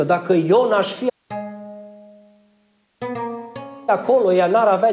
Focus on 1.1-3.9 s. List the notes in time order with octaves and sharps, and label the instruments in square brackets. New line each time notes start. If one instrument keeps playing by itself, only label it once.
[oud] G#3
B3
A#3
C#4